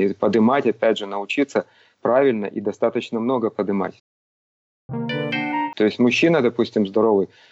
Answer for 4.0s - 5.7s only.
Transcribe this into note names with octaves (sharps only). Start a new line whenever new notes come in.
C3 D#3 A#3
D3 B4 D5
D4 F#4 C5 F#5 G5
A#5